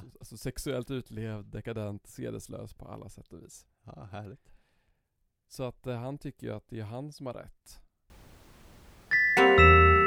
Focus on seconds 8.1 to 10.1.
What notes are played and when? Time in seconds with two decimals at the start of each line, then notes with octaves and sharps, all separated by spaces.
9.11 A6 B6
9.37 G3 A#3 C4 F#5 C#7 F7
9.58 E2 E6 B6 E7